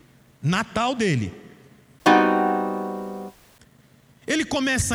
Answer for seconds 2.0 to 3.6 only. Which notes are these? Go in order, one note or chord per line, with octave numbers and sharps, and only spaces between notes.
G3 B3 C4 D#4 F#4